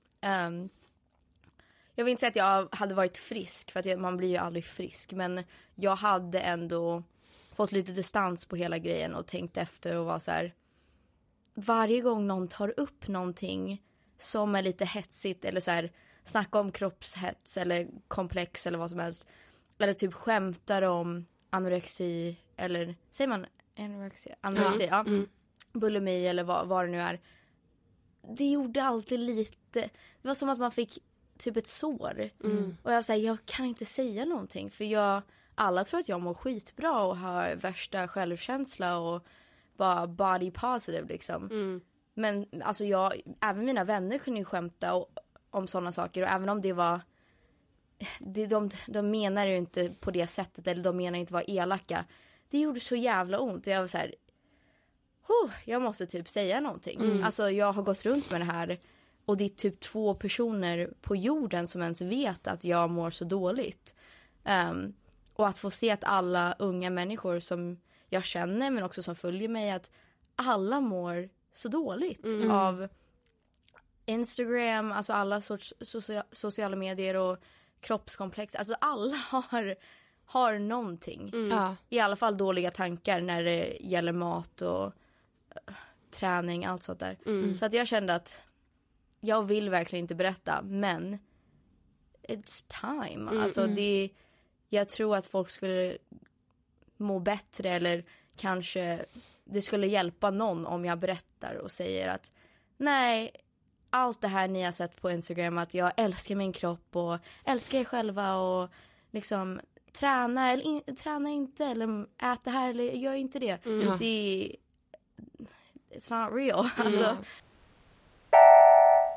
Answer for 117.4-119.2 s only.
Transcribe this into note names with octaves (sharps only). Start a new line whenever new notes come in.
D5 E5 F#5 G5 A5 A#5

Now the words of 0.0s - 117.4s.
Ehm, jag vill inte säga att jag hade varit frisk, för att jag, man blir ju aldrig frisk. Men jag hade ändå fått lite distans på hela grejen och tänkt efter och var så här. Varje gång någon tar upp någonting som är lite hetsigt eller så här snacka om kroppshets eller komplex eller vad som helst. Eller typ skämtar om anorexi eller säger man anorexia? Anorexi, ja. Bulimi eller vad, vad det nu är det gjorde alltid lite, det var som att man fick typ ett sår. Och jag säger jag kan inte säga någonting för jag, alla tror att jag mår skitbra och har värsta självkänsla och bara body positive liksom. Men alltså jag, även mina vänner kunde ju skämta och, om sådana saker och även om det var det, de, de menar ju inte på det sättet eller de menar inte vara elaka. Det gjorde så jävla ont och jag var så här. "Huh, jag måste typ säga någonting. Alltså jag har gått runt med det här och det är typ två personer på jorden som ens vet att jag mår så dåligt. Ehm, och att få se att alla unga människor som jag känner men också som följer mig att alla mår så dåligt av Instagram, alltså alla sorts socia- sociala medier och kroppskomplex. Alltså alla har, har någonting. Ja. I alla fall dåliga tankar när det gäller mat och eh, träning, allt sånt där. Så att jag kände att jag vill verkligen inte berätta men it's time. Alltså det, jag tror att folk skulle må bättre eller kanske det skulle hjälpa någon om jag berättar och säger att nej, allt det här ni har sett på Instagram att jag älskar min kropp och älskar er själva och liksom träna eller in, träna inte eller ät det här eller gör inte det. Det är it's not real. Alltså,